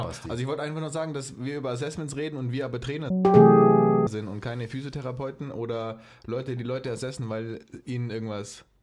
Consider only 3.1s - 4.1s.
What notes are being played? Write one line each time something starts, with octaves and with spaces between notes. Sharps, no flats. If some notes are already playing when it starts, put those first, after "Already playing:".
Already playing: F#3
G4
C3 E3 A3 G#4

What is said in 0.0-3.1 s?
Basti. Also ich wollte einfach nur sagen, dass wir über Assessments reden und wir aber Trainer